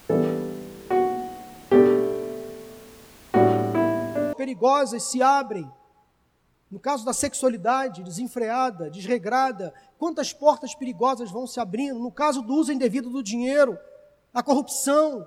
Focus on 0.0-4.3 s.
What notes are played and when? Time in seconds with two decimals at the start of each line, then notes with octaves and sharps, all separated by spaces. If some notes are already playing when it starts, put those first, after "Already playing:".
0.09 E3 G3 B3 D4 A4
0.90 F#4
1.71 B2 A3 D4 G4
3.34 A2 G3 D4 F#4
3.75 E4
4.15 D4